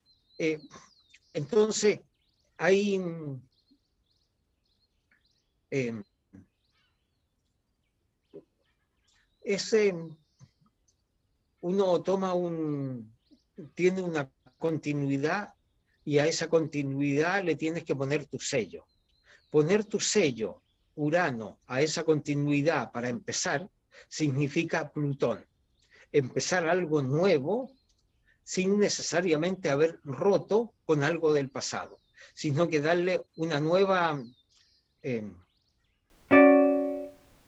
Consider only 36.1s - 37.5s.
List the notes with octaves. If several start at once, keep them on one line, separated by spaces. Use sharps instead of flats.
C#4 F#4 D5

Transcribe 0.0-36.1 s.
Eh, entonces, hay... Eh, ese, uno toma un, tiene una continuidad y a esa continuidad le tienes que poner tu sello. Poner tu sello, Urano, a esa continuidad para empezar, significa Plutón. Empezar algo nuevo sin necesariamente haber roto con algo del pasado, sino que darle una nueva... Eh,